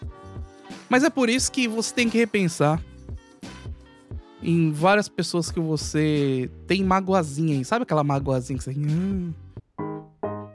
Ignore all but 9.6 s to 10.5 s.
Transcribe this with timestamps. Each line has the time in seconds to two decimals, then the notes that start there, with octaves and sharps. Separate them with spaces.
9.78 D#3 G#3 B5
10.23 G#2 D#5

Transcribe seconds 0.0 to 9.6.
Mas é por isso que você tem que repensar em várias pessoas que você tem magoazinha aí. Sabe aquela magoazinha que você... Hum,